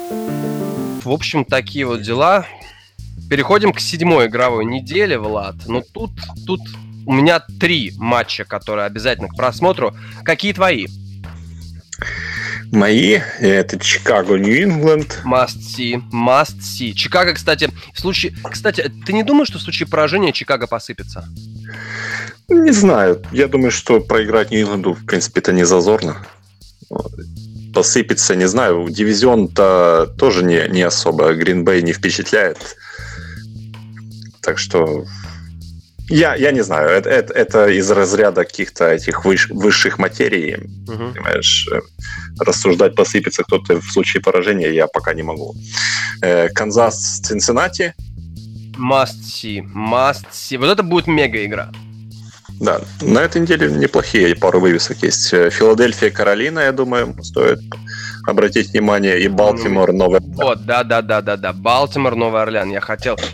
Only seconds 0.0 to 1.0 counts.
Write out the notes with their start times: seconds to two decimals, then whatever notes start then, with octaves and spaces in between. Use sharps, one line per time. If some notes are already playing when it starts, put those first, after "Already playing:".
Already playing: F4
0.11 A3
0.28 D3
0.44 A3
0.60 G3
0.77 C3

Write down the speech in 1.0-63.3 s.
В общем, такие вот дела. Переходим к седьмой игровой неделе, Влад. Ну тут, тут у меня три матча, которые обязательно к просмотру. Какие твои? Мои это Чикаго, Нью-Ингланд. Must see, must see. Чикаго, кстати, в случае... Кстати, ты не думаешь, что в случае поражения Чикаго посыпется? Не знаю. Я думаю, что проиграть Нью-Ингланду, в принципе, это не зазорно. Посыпется, не знаю. Дивизион-то тоже не, не особо. Гринбей не впечатляет. Так что я, я не знаю, это, это, это из разряда каких-то этих выш, высших материй, угу. понимаешь, э, рассуждать, посыпется кто-то в случае поражения, я пока не могу. Э, Канзас, Цинциннати. Must see, must see. Вот это будет мега игра. Да, на этой неделе неплохие пару вывесок есть. Э, Филадельфия, Каролина, я думаю, стоит обратить внимание, и Балтимор, Новый Орлеан. Вот, да-да-да-да-да, Балтимор, Новый Орлеан, я хотел.